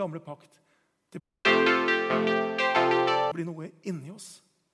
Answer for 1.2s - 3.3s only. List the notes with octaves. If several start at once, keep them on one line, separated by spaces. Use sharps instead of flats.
C3 F3 A3 G4 C5
F4 A4
G4
C3 F3 A3
G4
G4 C5
C3 F3 C4 F4 A4
G4
A4 D5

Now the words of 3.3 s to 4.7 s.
blir noe inni oss.